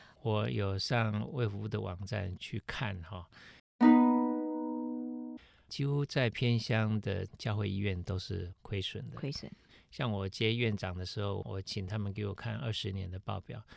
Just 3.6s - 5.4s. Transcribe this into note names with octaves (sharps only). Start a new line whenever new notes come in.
B3 D#4 B4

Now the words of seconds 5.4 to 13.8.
几乎在偏乡的教会医院都是亏损的。亏损。像我接院长的时候，我请他们给我看二十年的报表，